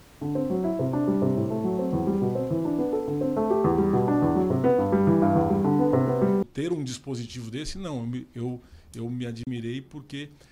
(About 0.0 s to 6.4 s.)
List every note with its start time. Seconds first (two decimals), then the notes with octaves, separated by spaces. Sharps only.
0.21 D3
0.35 C4
0.50 F#3
0.64 E4
0.79 C3
0.93 D4
1.08 G3
1.22 C3
1.36 A2
1.50 A3
1.64 F#3
1.79 C4
1.93 E2
2.07 G3
2.22 B2
2.35 C4
2.51 E3
2.65 D4
2.79 B3
2.93 A4
3.07 D3
3.21 C4
3.36 A3
3.50 G4
3.64 E2
3.78 G3
3.93 B2
4.08 D4
4.22 E2
4.35 F#3
4.50 C3
4.64 B3
4.78 G2
4.92 G3
5.07 E3
5.22 G2
5.35 E2
5.50 G3
5.64 D3
5.79 B3
5.93 C3
6.07 B3
6.22 G3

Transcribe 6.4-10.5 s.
ter um dispositivo desse, não, eu me, eu, eu me admirei porque